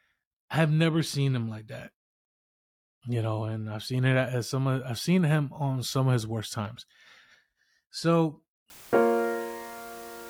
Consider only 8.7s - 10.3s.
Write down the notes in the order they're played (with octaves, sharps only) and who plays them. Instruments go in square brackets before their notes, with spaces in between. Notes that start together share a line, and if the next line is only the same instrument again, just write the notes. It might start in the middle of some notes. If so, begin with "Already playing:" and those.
[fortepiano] A#3 F4 A#4 C#5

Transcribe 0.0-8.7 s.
I have never seen him like that you know, and I've seen it as some I've seen him on some of his worst times. So